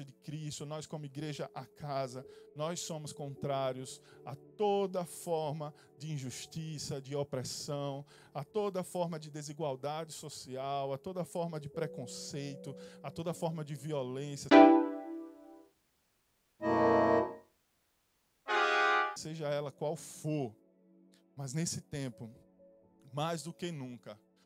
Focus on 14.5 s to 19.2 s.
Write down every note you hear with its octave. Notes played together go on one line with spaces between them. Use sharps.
D4 E4 G4 B4
F#2 B2 A3 A#3 E4 D#5
C4 F4 G4 G#4 D#5 F#5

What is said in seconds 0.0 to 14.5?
de Cristo, nós como igreja a casa, nós somos contrários a toda forma de injustiça, de opressão, a toda forma de desigualdade social, a toda forma de preconceito, a toda forma de violência,